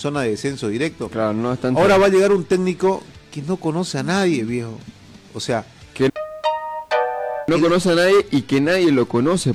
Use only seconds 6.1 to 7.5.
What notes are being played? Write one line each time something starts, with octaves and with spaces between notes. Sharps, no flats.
D#5
D#5 A#5
B4 D5 D#5 F#5 G5 A5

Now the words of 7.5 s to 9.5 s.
no conoce a nadie y que nadie lo conoce